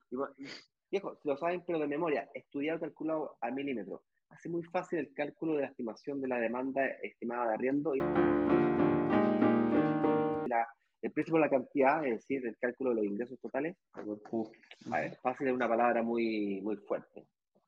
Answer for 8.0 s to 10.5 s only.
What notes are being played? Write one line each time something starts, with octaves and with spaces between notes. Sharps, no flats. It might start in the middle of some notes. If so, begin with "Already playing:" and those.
Already playing: D2 D3 F3
D2 D3 F3
D#2 D3 F3
D#2 D3 F3
A#2 G#3 D#4 G4
A#2 G#3 D#4 G4
D#3 A#3 D4
D#3 A#3 D4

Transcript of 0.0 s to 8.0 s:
Y, viejo, si lo saben, pero de memoria, estudiado calculado al milímetro. Hace muy fácil el cálculo de la estimación de la demanda estimada de arriendo y